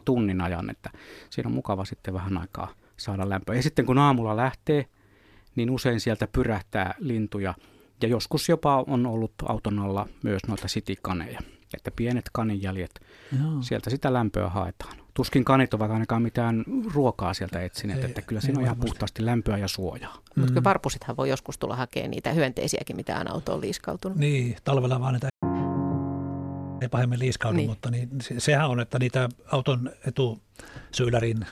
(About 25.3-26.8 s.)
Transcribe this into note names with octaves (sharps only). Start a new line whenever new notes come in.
F#2 F4
C#3
C#3
F#2